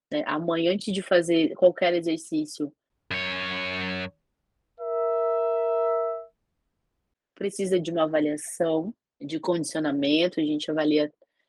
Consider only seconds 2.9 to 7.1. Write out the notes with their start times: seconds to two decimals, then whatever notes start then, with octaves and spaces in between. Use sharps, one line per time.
3.11 F#2 C#5
4.80 A#4 E5